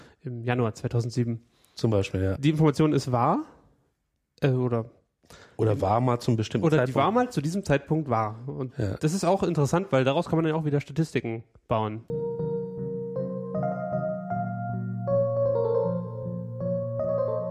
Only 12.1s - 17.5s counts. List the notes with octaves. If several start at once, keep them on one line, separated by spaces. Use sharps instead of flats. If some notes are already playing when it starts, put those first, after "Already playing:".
Already playing: C3 D#3 F#3 A#4
C3 D#3 F#3 A#4
C3 F#3
C3 F#3 C5
C3 D#3 F#3 D#5
F5
D#5
C3 D#3 F#3 D#5
A#2 F#3 F5
A#2 F#3
A#2 F3 C#5
C#5
A#2 F3 C5
A#4
A4
C5
A#2 F3
A#2 F3
A#2 F3 C#5
A#2 F3 D#5
C#5
C5
A4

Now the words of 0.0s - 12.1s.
im Januar 2007. Zum Beispiel, ja. Die Information ist wahr äh, oder Oder war mal zum bestimmten oder die Zeitpunkt. war mal zu diesem Zeitpunkt wahr. Und Ja. das ist auch interessant, weil daraus kann man dann auch wieder Statistiken bauen.